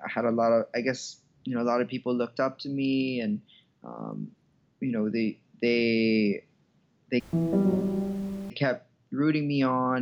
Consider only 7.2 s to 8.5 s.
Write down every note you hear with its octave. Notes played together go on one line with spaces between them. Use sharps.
E3
G3
F#3
G3